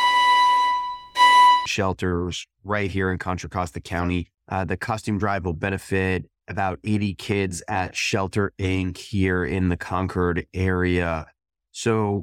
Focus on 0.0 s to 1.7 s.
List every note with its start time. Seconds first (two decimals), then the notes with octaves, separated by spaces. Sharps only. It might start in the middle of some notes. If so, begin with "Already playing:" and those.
Already playing: B5
1.16 B5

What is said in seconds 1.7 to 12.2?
shelters right here in Contra Costa County. Uh, the costume drive will benefit about 80 kids at Shelter Inc. here in the Concord area. So